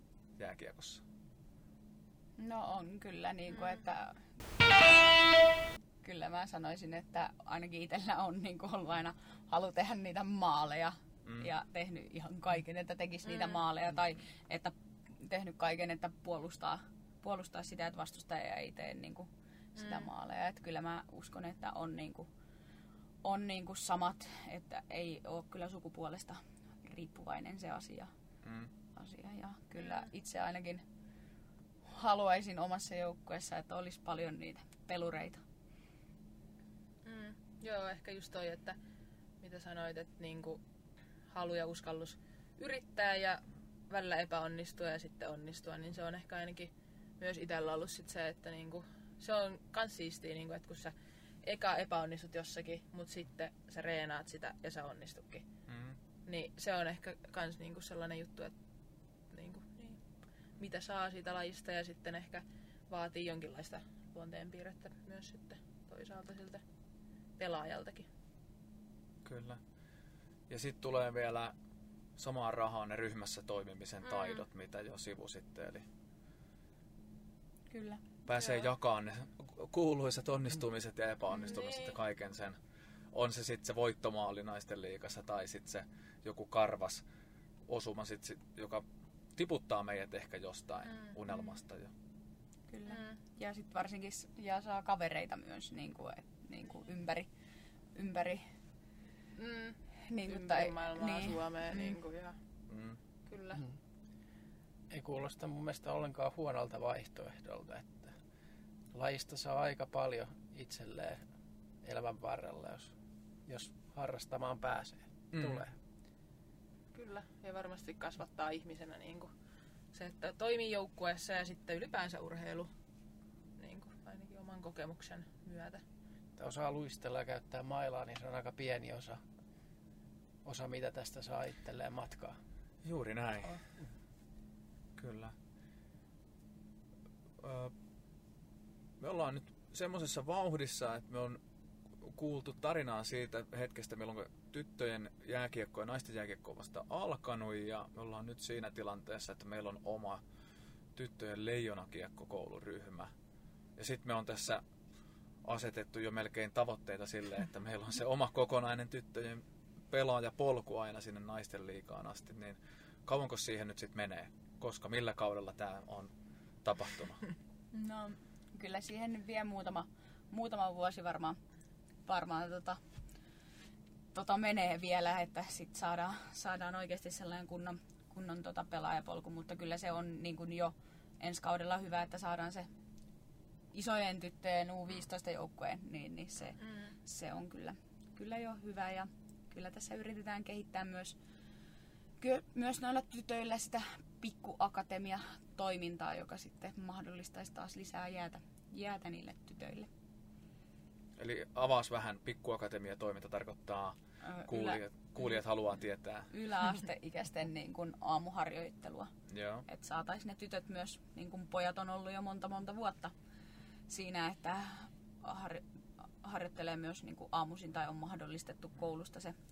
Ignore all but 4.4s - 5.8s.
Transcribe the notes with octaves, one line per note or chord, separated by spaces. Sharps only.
A#4
G4
E4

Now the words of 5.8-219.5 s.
kyllä mä sanoisin, että ainakin itsellä on niin kuin ollut aina halu tehdä niitä maaleja Mm. ja tehnyt ihan kaiken, että tekisi niitä Mm. maaleja tai että tehnyt kaiken, että puolustaa, puolustaa sitä, että vastustaja ei tee niin kuin sitä Mm. maaleja. Että kyllä mä uskon, että on, niin kuin, on niin kuin samat, että ei ole kyllä sukupuolesta riippuvainen se asia. Mm. asia. Ja kyllä itse ainakin haluaisin omassa joukkueessa, että olisi paljon niitä pelureita. Mm. Joo, ehkä just toi, että mitä sanoit, että niinku halu ja uskallus yrittää ja välillä epäonnistua ja sitten onnistua, niin se on ehkä ainakin myös itsellä ollut sit se, että niinku, se on kans siistiä, niinku, että kun sä eka epäonnistut jossakin, mutta sitten sä reenaat sitä ja sä onnistukin. Mm. Niin se on ehkä kans niinku sellainen juttu, että niinku, niin, mitä saa siitä lajista ja sitten ehkä vaatii jonkinlaista luonteenpiirrettä myös sitten toisaalta siltä pelaajaltakin. Kyllä. Ja sitten tulee vielä samaan rahaan ne ryhmässä toimimisen Mm. taidot, mitä jo sivusitte. Eli Kyllä. Pääsee Joo. jakamaan ne kuuluisat onnistumiset ja epäonnistumiset Niin. ja kaiken sen. On se sitten se voittomaali naisten liigassa tai sitten se joku karvas osuma, sit, sit, joka tiputtaa meidät ehkä jostain Mm. unelmasta. Jo. Kyllä. Mm. Ja sitten varsinkin ja saa kavereita myös niin kuin, et, niin kuin ympäri, ympäri Mm. niin kuin, Ympäri maailmaa niin, Suomeen. mm. Niin kuin, ja, Mm. kyllä. Mm. ei kuulosta mun mielestä ollenkaan huonolta vaihtoehdolta, että lajista saa aika paljon itselleen elämän varrella, jos, jos harrastamaan pääsee. Mm. Tulee. Kyllä. Ja varmasti kasvattaa ihmisenä niin kuin, se, että toimii joukkueessa ja sitten ylipäänsä urheilu. Niin kuin, ainakin oman kokemuksen myötä. Että osaa luistella ja käyttää mailaa, niin se on aika pieni osa, osa mitä tästä saa itselleen matkaa. Juuri näin. Oh. Kyllä. Ö, me ollaan nyt semmoisessa vauhdissa, että me on kuultu tarinaa siitä hetkestä, milloin tyttöjen jääkiekko ja naisten jääkiekko on vasta alkanut ja me ollaan nyt siinä tilanteessa, että meillä on oma tyttöjen leijonakiekkokouluryhmä. Ja sitten me on tässä asetettu jo melkein tavoitteita sille, että meillä on se oma kokonainen tyttöjen pelaajapolku aina sinne naisten liikaan asti, niin kauanko siihen nyt sitten menee? Koska millä kaudella tämä on tapahtunut? No, kyllä siihen vie muutama, muutama vuosi varmaan, varmaan tota, tota menee vielä, että sit saadaan, saadaan oikeasti sellainen kunnon, kunnon tota pelaajapolku, mutta kyllä se on niin kuin jo ensi kaudella hyvä, että saadaan se isojen tyttöjen U15 joukkueen, niin, niin se, Mm. se on kyllä, kyllä jo hyvä. Ja kyllä tässä yritetään kehittää myös, ky- myös noilla tytöillä sitä pikkuakatemia-toimintaa, joka sitten mahdollistaisi taas lisää jäätä, jäätä niille tytöille. Eli avaas vähän pikkuakatemia toiminta tarkoittaa, kuulijat, kuulijat haluaa tietää. yläasteikäisten niin kuin aamuharjoittelua. Joo. Että saataisiin ne tytöt myös, niin kuin pojat on ollut jo monta monta vuotta siinä, että har, harjoittelee myös niin kuin aamuisin tai on mahdollistettu koulusta se